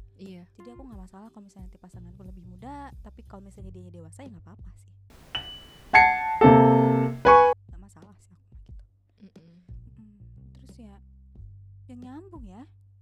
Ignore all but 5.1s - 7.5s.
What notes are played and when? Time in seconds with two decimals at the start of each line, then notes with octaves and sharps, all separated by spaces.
5.35 F#7
5.93 F#5 A5 G#6 C7 C#7
6.41 C3 A#3 A4
7.25 B4 G#5 C#6